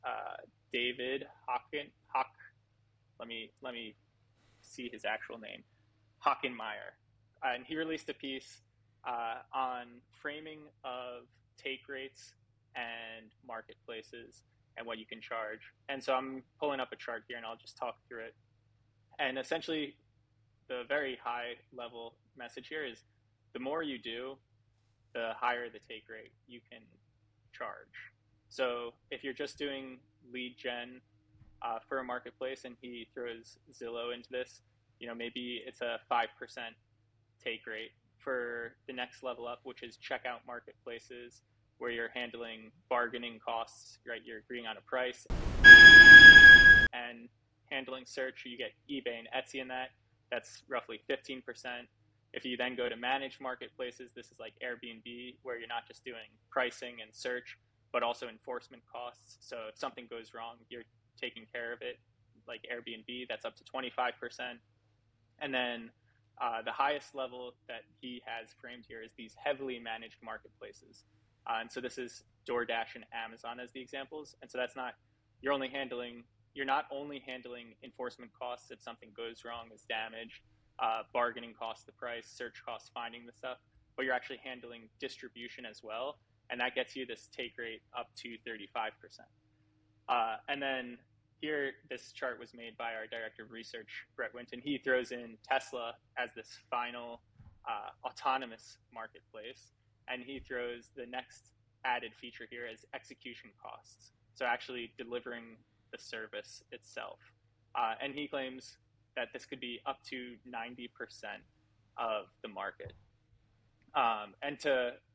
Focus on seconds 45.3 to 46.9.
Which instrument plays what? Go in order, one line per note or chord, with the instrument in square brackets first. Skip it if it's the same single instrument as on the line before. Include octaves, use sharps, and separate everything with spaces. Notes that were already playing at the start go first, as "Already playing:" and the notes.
[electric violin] G#6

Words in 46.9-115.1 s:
and handling search. You get eBay and Etsy in that. That's roughly 15%. If you then go to managed marketplaces, this is like Airbnb, where you're not just doing pricing and search, but also enforcement costs. So if something goes wrong, you're taking care of it, like Airbnb, that's up to 25%. And then uh, the highest level that he has framed here is these heavily managed marketplaces. Uh, and so this is DoorDash and Amazon as the examples. And so that's not, you're only handling, you're not only handling enforcement costs if something goes wrong, is damaged, uh, bargaining costs, the price, search costs, finding the stuff, but you're actually handling distribution as well. And that gets you this take rate up to 35%. Uh, and then here, this chart was made by our director of research, Brett Winton. He throws in Tesla as this final uh, autonomous marketplace, and he throws the next added feature here as execution costs. So actually delivering the service itself. Uh, and he claims that this could be up to 90% of the market. Um, and to,